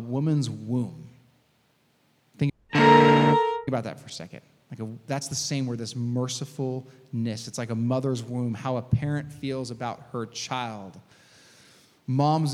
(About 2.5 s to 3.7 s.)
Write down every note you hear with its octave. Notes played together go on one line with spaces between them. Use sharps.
D3 A#3 A4 A#4 A#5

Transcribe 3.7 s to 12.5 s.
about that for a second. Like a, that's the same word, this mercifulness. It's like a mother's womb, how a parent feels about her child. Moms